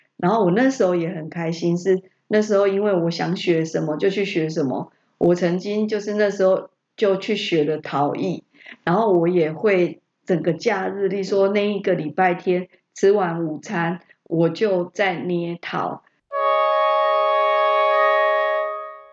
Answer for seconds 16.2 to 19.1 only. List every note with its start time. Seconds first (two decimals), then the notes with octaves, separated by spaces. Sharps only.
16.33 G#4 C#5 D#5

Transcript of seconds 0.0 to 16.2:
然后我那时候也很开心是。那时候，因为我想学什么就去学什么。我曾经就是那时候就去学了陶艺，然后我也会整个假日，例如说那一个礼拜天吃完午餐，我就在捏陶。